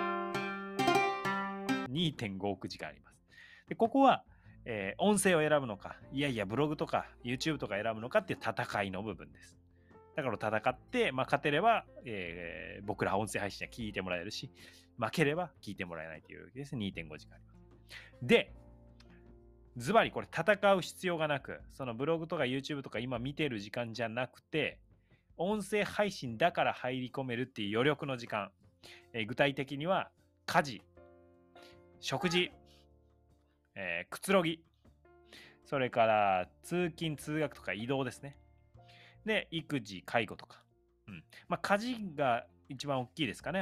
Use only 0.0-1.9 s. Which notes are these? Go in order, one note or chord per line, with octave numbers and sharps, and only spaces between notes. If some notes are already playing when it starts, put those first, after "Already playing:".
Already playing: G3 F4
G3
C4 G4
F4
G4
G3
C4